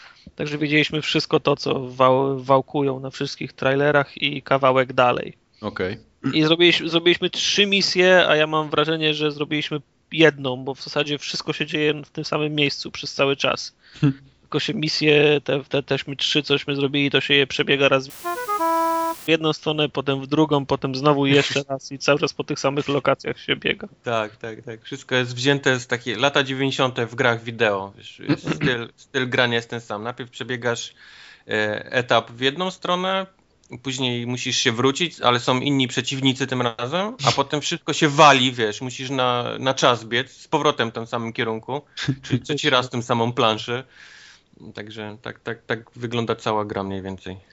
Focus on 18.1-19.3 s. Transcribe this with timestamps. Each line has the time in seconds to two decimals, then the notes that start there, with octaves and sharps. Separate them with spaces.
18.24 F4
18.36 B4
18.48 G#4
18.59 E4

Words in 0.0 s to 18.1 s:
Także wiedzieliśmy wszystko to, co wał, wałkują na wszystkich trailerach i kawałek dalej. Okej. I zrobiliśmy, zrobiliśmy trzy misje, a ja mam wrażenie, że zrobiliśmy jedną, bo w zasadzie wszystko się dzieje w tym samym miejscu przez cały czas. Tylko się misje, te, te teśmy trzy, cośmy zrobili, to się je przebiega raz w